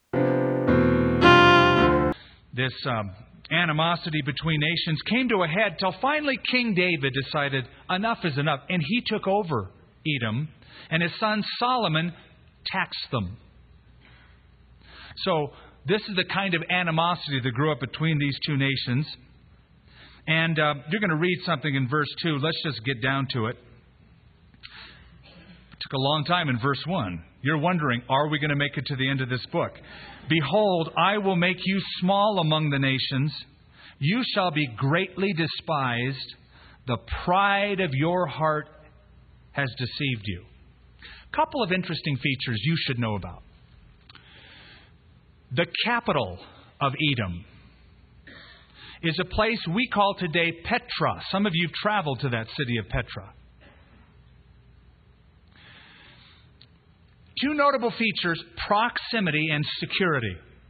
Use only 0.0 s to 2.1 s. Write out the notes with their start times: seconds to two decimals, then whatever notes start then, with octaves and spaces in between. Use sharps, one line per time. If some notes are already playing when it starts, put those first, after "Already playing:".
0.13 C3 F3 B3 D4
0.67 E2 B2 A3 C4
1.22 F2 C3 G3 D4 F4
1.77 D2 D3 F3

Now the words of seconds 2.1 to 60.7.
this um, animosity between nations came to a head till finally King David decided enough is enough, and he took over Edom, and his son Solomon taxed them. So, this is the kind of animosity that grew up between these two nations. And uh, you're going to read something in verse 2. Let's just get down to it. Took a long time in verse 1. You're wondering, are we going to make it to the end of this book? Behold, I will make you small among the nations. You shall be greatly despised. The pride of your heart has deceived you. A couple of interesting features you should know about. The capital of Edom is a place we call today Petra. Some of you have traveled to that city of Petra. Two notable features proximity and security.